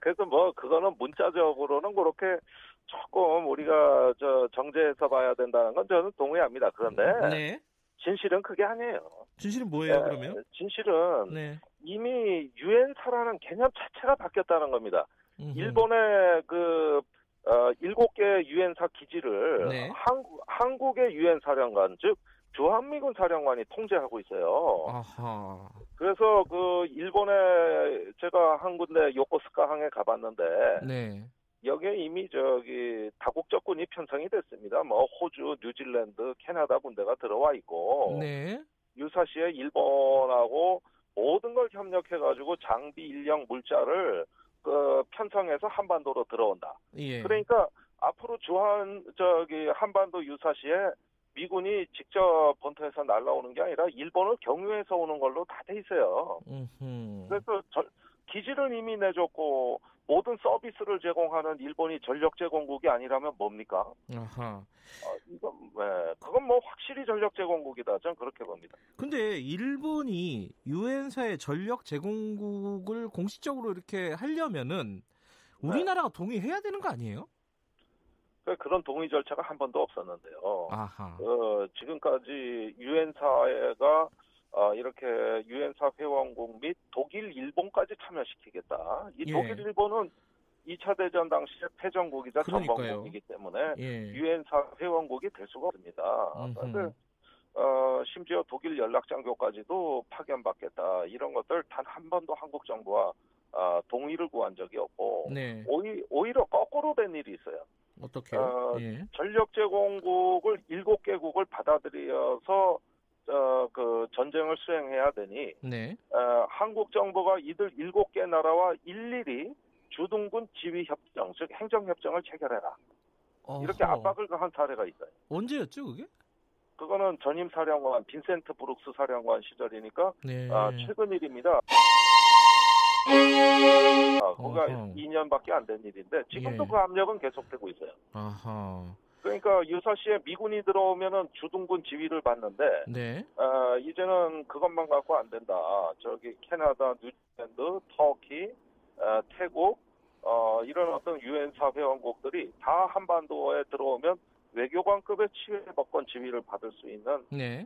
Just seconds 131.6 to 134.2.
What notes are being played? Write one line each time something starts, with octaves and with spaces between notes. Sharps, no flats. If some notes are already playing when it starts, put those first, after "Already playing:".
A#5 C6
C#4 G#4